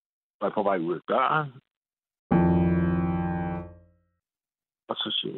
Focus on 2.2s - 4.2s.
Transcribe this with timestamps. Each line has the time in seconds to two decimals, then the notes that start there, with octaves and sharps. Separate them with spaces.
2.31 G#1 F2 F3 E4